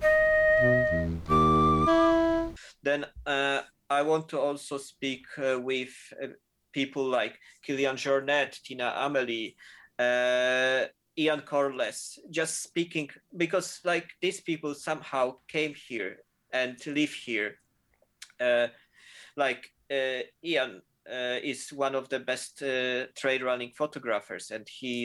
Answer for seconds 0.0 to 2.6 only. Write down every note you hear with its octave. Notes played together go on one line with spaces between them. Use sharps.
D#5
B2
E2
D#2 D6
E4